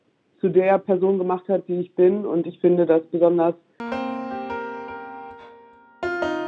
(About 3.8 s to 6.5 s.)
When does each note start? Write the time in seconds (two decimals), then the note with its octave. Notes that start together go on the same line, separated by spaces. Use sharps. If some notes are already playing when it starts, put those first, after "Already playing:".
Already playing: A#3
3.92 C4
4.31 G4
4.50 A#4
4.88 A#4
6.03 F4
6.22 D#4